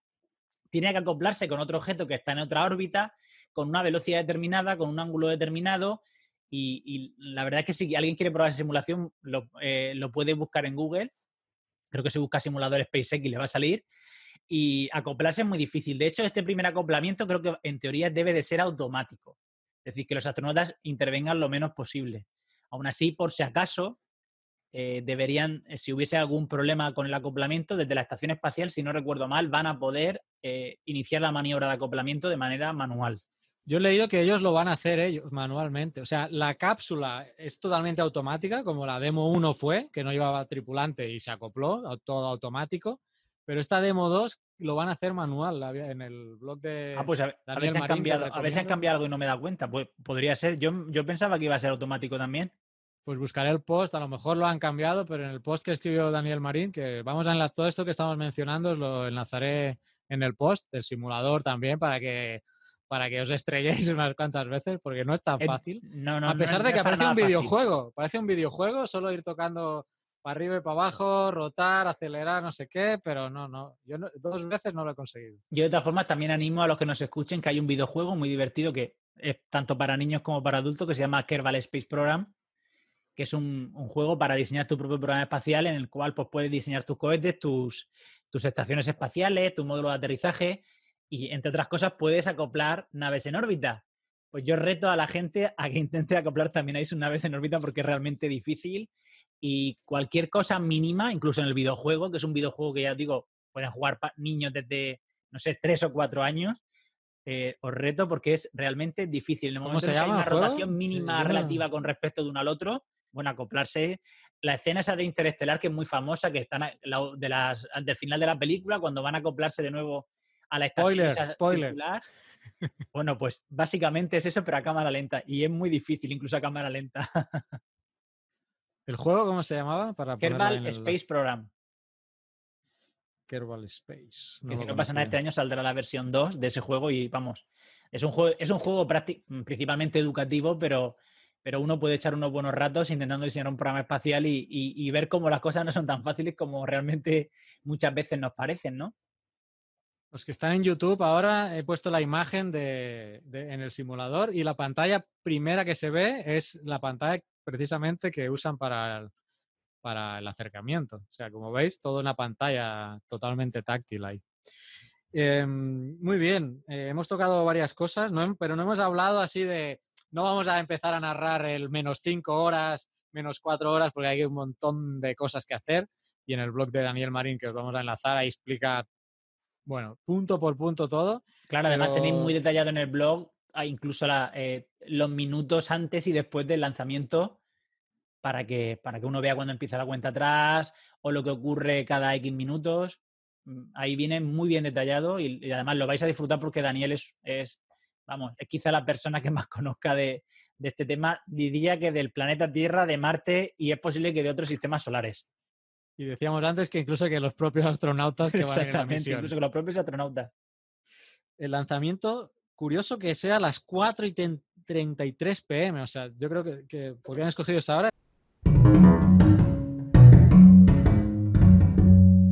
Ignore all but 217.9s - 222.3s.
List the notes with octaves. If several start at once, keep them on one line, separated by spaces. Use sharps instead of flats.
C#3
B2
G#2
F#2
E2
F#2
G#2
C#3
B2
E2
F#2
C#3
G#2
G#2
F#2
E2
F#2